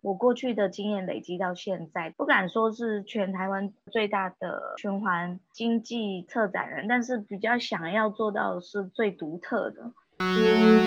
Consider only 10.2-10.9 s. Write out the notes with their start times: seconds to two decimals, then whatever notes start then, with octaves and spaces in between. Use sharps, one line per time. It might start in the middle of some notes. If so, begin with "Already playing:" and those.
Already playing: F#3
10.36 A3